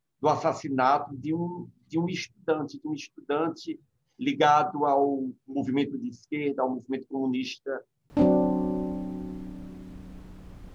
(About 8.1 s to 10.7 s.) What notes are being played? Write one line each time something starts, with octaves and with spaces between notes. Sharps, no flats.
F#3 C4 D4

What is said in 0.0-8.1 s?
do assassinato de um de um estudante, de um estudante ligado ao movimento de esquerda, ao movimento comunista